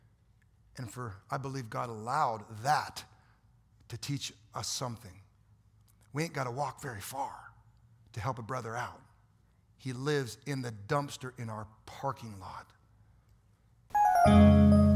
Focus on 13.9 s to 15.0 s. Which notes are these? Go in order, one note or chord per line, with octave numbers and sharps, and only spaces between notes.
G#5
F#5
F5
F2 C#3 G#3 D#5
D#5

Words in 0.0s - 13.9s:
And for, I believe God allowed that to teach us something. We ain't got to walk very far to help a brother out. He lives in the dumpster in our parking lot.